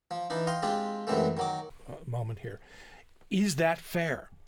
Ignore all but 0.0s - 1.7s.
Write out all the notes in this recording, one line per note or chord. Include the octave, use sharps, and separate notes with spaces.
F3
E3 D4 D#4
D#5 F5 G5 C6
G#3 C4 D4 F4 G4
F#2 C3 E3 G#3 A3
D#3 F#3 D6